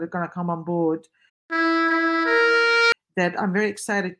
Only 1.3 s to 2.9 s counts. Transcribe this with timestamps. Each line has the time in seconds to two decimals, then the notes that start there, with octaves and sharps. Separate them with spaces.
1.51 E4
1.89 E4
2.26 A#4